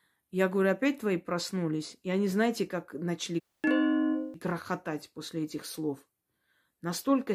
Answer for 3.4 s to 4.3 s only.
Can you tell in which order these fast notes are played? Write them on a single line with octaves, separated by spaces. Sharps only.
D#4 C4 C5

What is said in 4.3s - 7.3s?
грохотать после этих слов. Настолько